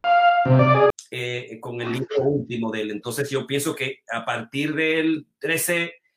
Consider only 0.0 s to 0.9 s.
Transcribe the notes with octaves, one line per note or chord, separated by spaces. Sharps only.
F5
C3
D5
G#4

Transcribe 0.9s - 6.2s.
eh, con el libro último de él. Entonces yo pienso que a partir del 13